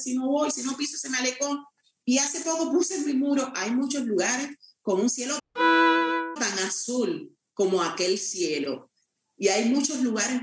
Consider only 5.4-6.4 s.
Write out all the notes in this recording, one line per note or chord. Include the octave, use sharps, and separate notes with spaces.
E4 B4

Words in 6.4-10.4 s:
tan azul como aquel cielo. Y hay muchos lugares